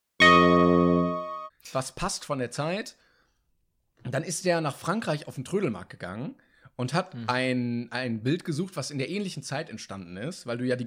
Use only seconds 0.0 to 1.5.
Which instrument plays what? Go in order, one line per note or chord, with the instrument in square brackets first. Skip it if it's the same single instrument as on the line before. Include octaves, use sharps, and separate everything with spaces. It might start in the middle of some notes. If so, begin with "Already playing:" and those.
[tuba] F2 [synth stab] D#5 C#6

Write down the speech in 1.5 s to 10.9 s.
was passt von der Zeit. Dann ist er nach Frankreich auf den Trödelmarkt gegangen und hat Mhm. ein, ein Bild gesucht, was in der ähnlichen Zeit entstanden ist, weil du ja die